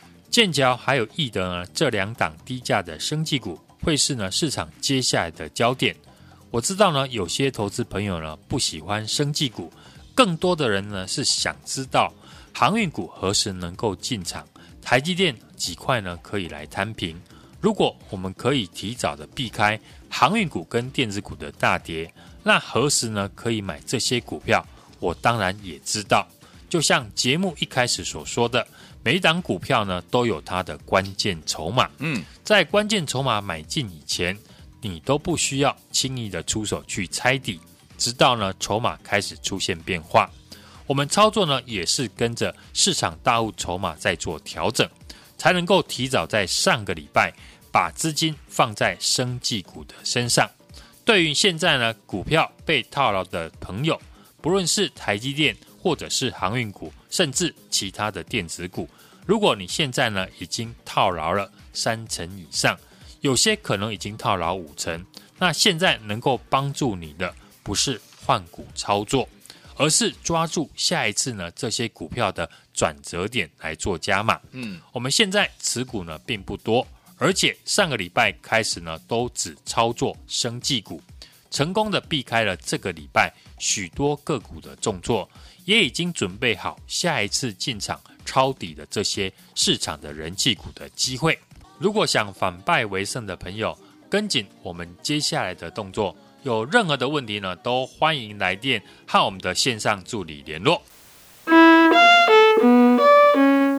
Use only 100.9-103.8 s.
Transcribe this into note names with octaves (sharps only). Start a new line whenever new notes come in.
E4
F5
A4
B3
D5
C#4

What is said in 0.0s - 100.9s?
剑桥还有易德呢，这两档低价的生技股，会是呢市场接下来的焦点。我知道呢，有些投资朋友呢不喜欢生技股，更多的人呢是想知道航运股何时能够进场，台积电几块呢可以来摊平。如果我们可以提早的避开航运股跟电子股的大跌，那何时呢可以买这些股票？我当然也知道。就像节目一开始所说的，每一档股票呢都有它的关键筹码。嗯，在关键筹码买进以前。你都不需要轻易的出手去猜底，直到呢筹码开始出现变化。我们操作呢也是跟着市场大户筹码在做调整，才能够提早在上个礼拜把资金放在生技股的身上。对于现在呢股票被套牢的朋友，不论是台积电或者是航运股，甚至其他的电子股，如果你现在呢已经套牢了三成以上。有些可能已经套牢五成，那现在能够帮助你的不是换股操作，而是抓住下一次呢这些股票的转折点来做加码。嗯，我们现在持股呢并不多，而且上个礼拜开始呢都只操作生技股，成功的避开了这个礼拜许多个股的重挫，也已经准备好下一次进场抄底的这些市场的人气股的机会。如果想反败为胜的朋友，跟紧我们接下来的动作。有任何的问题呢，都欢迎来电和我们的线上助理联络。